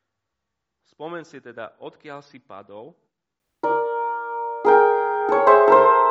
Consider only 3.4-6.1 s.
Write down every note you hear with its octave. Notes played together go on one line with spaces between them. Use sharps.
A#4 D5
G#4 A#4 G5
A4 C#5
G#4 C5 E5 C#6
A4 A#4 C5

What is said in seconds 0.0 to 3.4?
Spomen si teda, odkiaľ si padol,